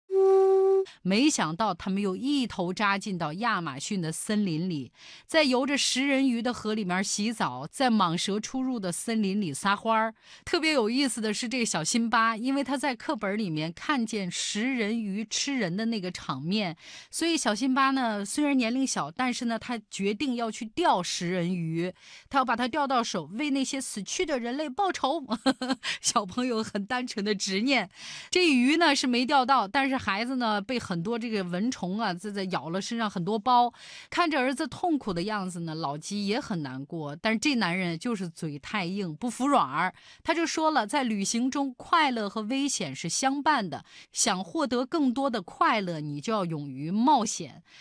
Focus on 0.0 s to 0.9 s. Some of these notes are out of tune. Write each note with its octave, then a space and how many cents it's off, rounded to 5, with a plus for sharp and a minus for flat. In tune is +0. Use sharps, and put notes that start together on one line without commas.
G4 -35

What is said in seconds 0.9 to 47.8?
没想到他们又一头扎进到亚马逊的森林里，在游着食人鱼的河里面洗澡，在蟒蛇出入的森林里撒欢儿。特别有意思的是，这个小辛巴，因为他在课本里面看见食人鱼吃人的那个场面，所以小辛巴呢虽然年龄小，但是呢他决定要去钓食人鱼，他要把它钓到手，为那些死去的人类报仇。小朋友很单纯的执念，这鱼呢是没钓到，但是孩子呢被很多这个蚊虫啊在在咬了身上很多包，看着儿子痛苦的样子呢，老吉也很难过。但是这男人就是嘴太硬，不服软儿，他就说了，在旅行中快乐和危险是相伴的，想获得更多的快乐，你就要勇于冒险。